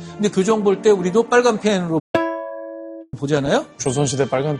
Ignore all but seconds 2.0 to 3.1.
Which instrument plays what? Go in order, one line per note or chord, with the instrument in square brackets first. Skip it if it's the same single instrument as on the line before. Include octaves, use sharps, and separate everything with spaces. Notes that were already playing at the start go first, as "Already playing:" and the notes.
[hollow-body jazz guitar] E4 C#5 E5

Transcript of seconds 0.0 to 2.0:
근데 교정 볼때 우리도 빨간 펜으로